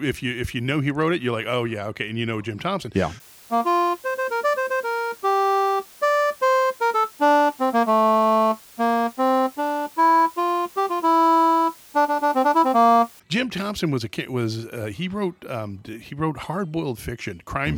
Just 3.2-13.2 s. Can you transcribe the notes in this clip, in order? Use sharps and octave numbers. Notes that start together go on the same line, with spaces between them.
A#3
F4
C5
C5
A#4
D5
C5
C5
A#4
G4
D5
C5
A#4
A4
D4
C4
A#3
A3
A#3
C4
D4
E4
F4
G4
F4
E4
D4
D4
D4
C4
D4
E4
C4
A#3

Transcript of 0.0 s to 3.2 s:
If you if you know he wrote it, you're like, oh yeah, okay, and you know Jim Thompson. Yeah.